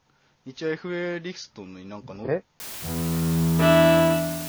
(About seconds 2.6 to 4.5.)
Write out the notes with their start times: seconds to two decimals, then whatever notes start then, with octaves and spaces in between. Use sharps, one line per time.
2.83 E2
3.59 D4 E4 E5